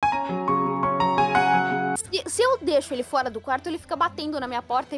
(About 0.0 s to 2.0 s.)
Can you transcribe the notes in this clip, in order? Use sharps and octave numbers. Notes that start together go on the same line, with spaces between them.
G#5
C#4 A#5
F#3
C#3 C#6
C#3
C#4 C#6
F#3 A#5
C#3 G#5
C#3 F#5
F#3
C#3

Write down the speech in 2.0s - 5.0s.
Se, se eu deixo ele fora do quarto, ele fica batendo na minha porta e